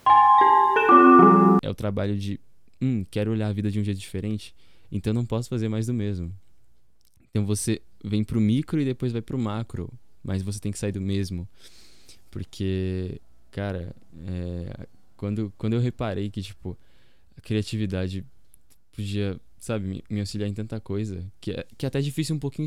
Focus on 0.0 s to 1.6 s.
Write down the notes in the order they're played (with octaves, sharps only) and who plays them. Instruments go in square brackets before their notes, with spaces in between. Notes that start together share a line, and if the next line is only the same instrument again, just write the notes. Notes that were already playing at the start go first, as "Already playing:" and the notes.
[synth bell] G5 A6 [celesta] G#5 C6
[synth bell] G4 A5
A4 F#6 E7
[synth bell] C4 F4 [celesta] D6
[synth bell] F3 G3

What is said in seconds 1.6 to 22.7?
É o trabalho de, hum, quero olhar a vida de um jeito diferente, então não posso fazer mais do mesmo. Então você vem pro micro e depois vai pro macro mas você tem que sair do mesmo. Porque, cara, é, quando, quando eu reparei que, tipo, a criatividade podia, sabe, me, auxiliar em tanta coisa, que é, que é até difícil um pouquinho